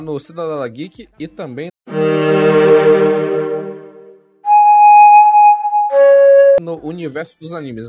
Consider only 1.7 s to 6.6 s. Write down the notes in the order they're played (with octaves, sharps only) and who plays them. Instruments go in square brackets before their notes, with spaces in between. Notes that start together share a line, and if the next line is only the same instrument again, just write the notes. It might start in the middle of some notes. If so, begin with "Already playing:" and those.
[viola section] D#3 G3
[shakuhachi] G#5
C#5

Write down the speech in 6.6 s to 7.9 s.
no Universo dos Animes.